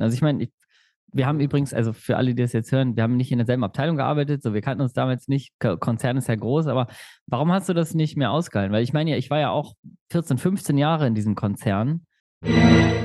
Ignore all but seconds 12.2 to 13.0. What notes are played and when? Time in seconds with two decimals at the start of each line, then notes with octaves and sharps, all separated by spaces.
12.41 E2 A2 A#3 B6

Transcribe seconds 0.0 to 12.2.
Also ich meine, wir haben übrigens, also für alle, die das jetzt hören, wir haben nicht in derselben Abteilung gearbeitet, so wir kannten uns damals nicht. Konzern ist ja groß, aber warum hast du das nicht mehr ausgehalten? Weil ich meine ja, ich war ja auch 14, 15 Jahre in diesem Konzern